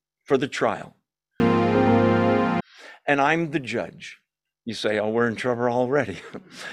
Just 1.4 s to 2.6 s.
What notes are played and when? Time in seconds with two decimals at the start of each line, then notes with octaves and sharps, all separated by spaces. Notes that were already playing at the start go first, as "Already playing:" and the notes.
Already playing: G#2 F3 A#3 C4 F4
1.75 C4
1.87 A#3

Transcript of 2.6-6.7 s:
And I'm the judge. You say, oh, we're in trouble already.